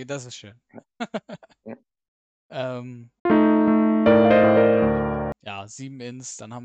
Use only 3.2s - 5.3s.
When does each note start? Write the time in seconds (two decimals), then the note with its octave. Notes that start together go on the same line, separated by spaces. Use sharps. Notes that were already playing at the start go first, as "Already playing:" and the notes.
3.25 F4
3.30 A3 D#4
3.68 A3
4.06 A2 A#4 D5
4.25 F5
4.30 C5 D#5
4.43 A2
4.56 A#4 D5
4.82 D2